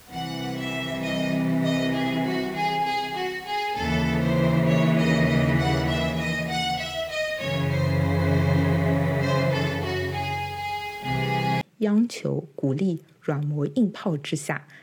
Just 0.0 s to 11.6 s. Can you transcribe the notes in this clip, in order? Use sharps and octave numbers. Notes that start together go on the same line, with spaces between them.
C2 C3 E3 F#5
E5
D#5
D#5
G#4
F#4
G#4
G#4
F#4
G#4
D#2 C#3 E3 A4
C5
C#5
D#5
D#5
F#5
E5
D#5
F#5
E5
D#5
F#2 C#3 E3 C#5
C5
C5
C5
A4
F#4
G#4
G#4
C2 C3 E3 G#4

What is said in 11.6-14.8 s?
央求、鼓励。软磨硬泡之下，